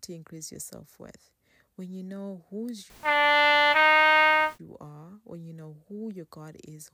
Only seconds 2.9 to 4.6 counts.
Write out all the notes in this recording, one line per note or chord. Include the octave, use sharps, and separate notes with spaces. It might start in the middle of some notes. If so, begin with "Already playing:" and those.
D4
D#4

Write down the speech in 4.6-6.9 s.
you are, when you know who your God is,